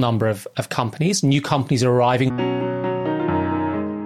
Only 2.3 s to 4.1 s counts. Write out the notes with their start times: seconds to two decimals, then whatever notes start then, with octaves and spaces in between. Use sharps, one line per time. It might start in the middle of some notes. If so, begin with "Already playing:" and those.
Already playing: B2
2.38 F#3 C#4
2.61 F#3
2.84 F#3
3.05 D#3 D#4
3.19 F4
3.28 F#2 D#4
3.51 D#3
3.73 G#3